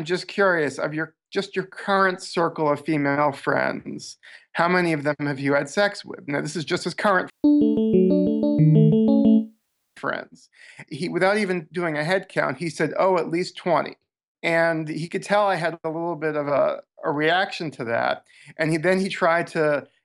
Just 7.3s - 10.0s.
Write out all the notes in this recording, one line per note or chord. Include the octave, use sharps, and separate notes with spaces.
D4
A3
A3
F#3
D4
A3
D4
D#3
A3
A3
C#4
A3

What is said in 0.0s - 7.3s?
just curious of your just your current circle of female friends. How many of them have you had sex with?" Now, this is just his current